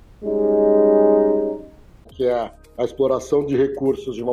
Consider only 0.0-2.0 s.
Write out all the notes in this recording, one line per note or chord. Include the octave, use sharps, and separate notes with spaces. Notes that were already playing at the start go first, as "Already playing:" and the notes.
G3 G#3 C#4 D#4